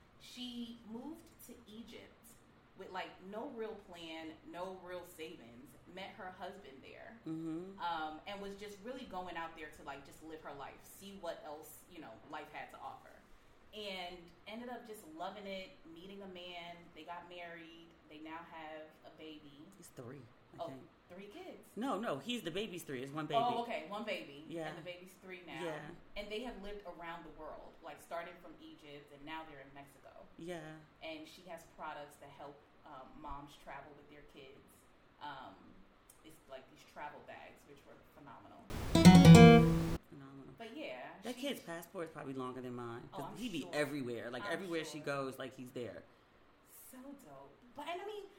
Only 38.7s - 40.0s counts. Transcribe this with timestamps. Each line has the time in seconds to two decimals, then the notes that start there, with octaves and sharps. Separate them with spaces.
38.95 E4
39.05 F#3
39.15 C#4
39.25 E3
39.35 A#3